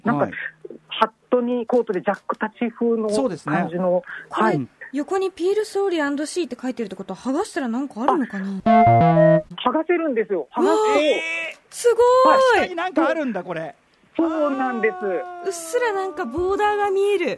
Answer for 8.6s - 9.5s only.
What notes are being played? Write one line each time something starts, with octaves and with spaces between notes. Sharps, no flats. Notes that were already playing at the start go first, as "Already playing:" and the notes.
A3 F5
A#2
E3
D#5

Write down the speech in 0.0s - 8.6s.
なんか、はいハットにコートでジャックタッチ風の感じの、これはい。横にピールソーリー &C って書いてるってことは剥がしたらなんかあるのかな？